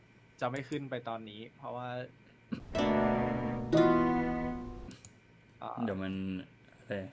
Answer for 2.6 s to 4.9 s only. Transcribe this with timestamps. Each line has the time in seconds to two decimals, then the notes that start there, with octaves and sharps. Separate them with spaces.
2.75 D2 B2 A#3 D4 E5
3.73 E3 B3 F4 F#4 D#5